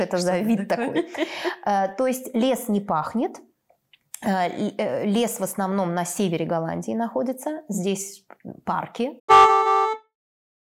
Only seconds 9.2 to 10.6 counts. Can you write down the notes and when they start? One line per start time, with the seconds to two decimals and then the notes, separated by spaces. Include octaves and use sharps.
9.29 G4 A4
9.48 G4
9.66 G4